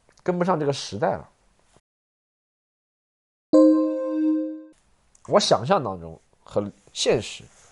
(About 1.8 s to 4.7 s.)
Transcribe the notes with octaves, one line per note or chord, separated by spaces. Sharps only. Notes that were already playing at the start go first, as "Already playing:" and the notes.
D#4 C5